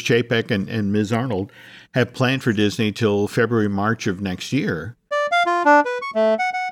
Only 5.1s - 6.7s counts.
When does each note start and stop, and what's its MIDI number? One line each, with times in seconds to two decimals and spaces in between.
5.12 5.27 74
5.32 5.43 77
5.46 5.63 65
5.65 5.80 62
5.85 5.98 71
6.02 6.11 85
6.15 6.34 57
6.39 6.50 78
6.53 6.68 78